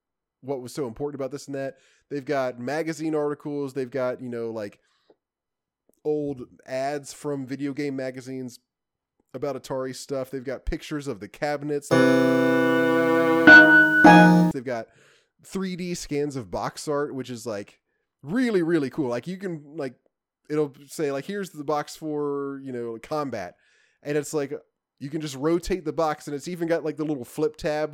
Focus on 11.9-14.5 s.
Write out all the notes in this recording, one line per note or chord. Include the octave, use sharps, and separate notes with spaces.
C3 E3
D#4 F#6
F3 A#3 D#4 G#5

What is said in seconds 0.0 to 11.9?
what was so important about this and that. They've got magazine articles. They've got you know like old ads from video game magazines about Atari stuff. They've got pictures of the cabinets.